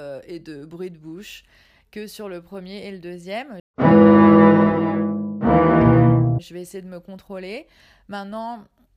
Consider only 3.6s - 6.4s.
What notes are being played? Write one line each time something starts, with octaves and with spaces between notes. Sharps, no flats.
G#1 F2 E3
G#3
D#2 E3
C#2 B2